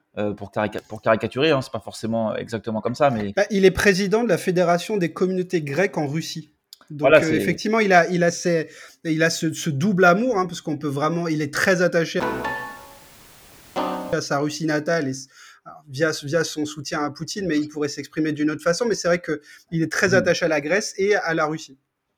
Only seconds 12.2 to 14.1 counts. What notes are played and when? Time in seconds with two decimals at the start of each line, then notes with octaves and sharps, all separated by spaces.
12.21 C2 B2 A3 B4
12.44 C#4 A5
13.76 F#3 C4 D4 D#4